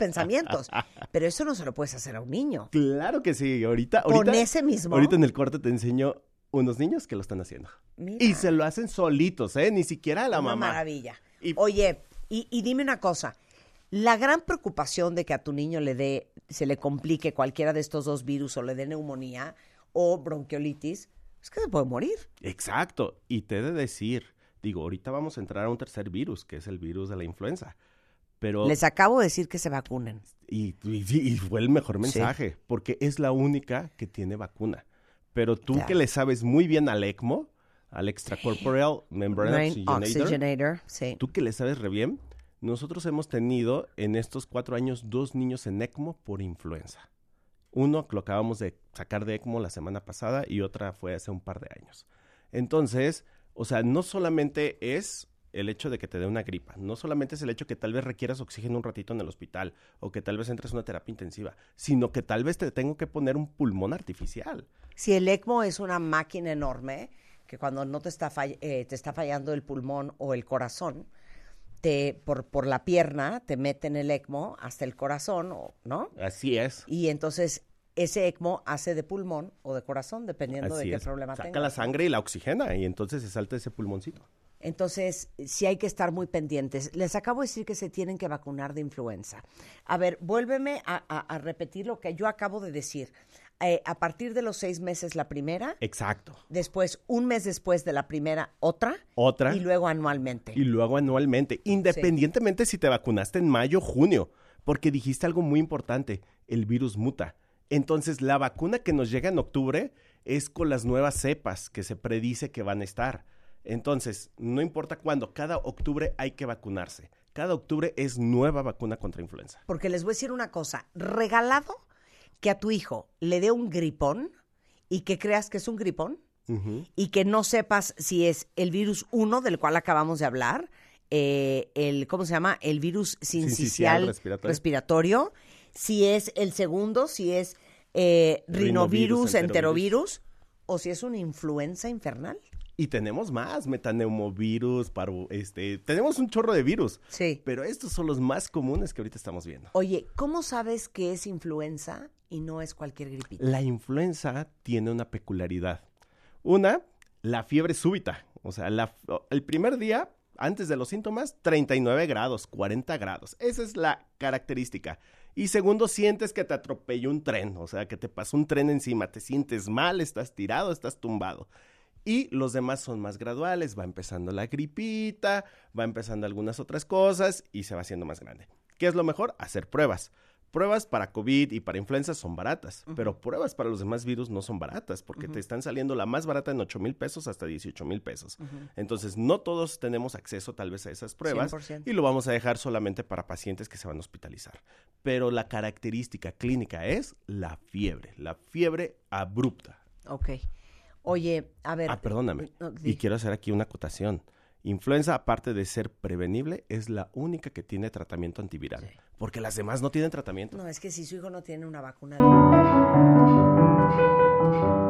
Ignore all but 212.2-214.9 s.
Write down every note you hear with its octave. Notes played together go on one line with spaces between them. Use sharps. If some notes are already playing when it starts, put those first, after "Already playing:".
Already playing: D3 B3
F#2
E4
C#4
D3
B3
G2
E3
B4
B4
B4
E3
G2